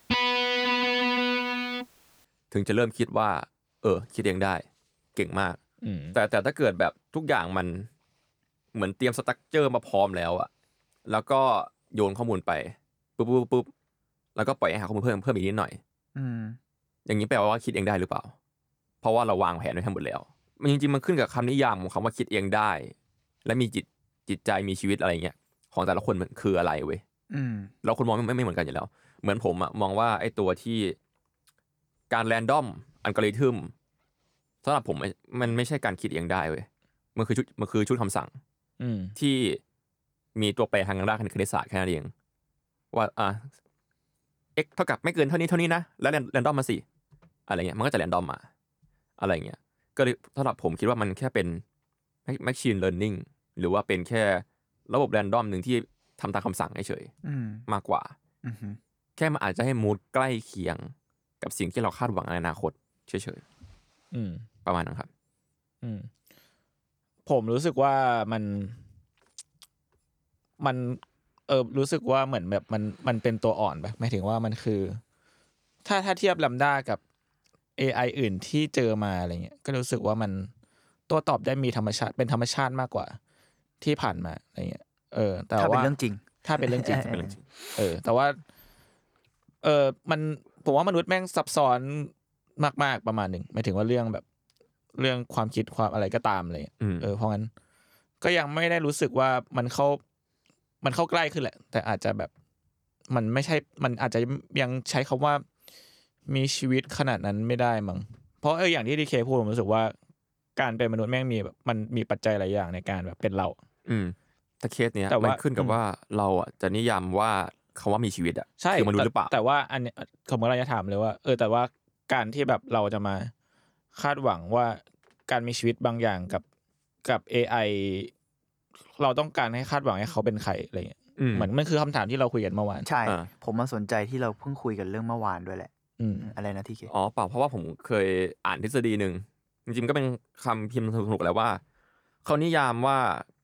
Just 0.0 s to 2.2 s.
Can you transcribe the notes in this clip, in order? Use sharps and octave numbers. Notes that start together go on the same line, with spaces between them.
B3 B4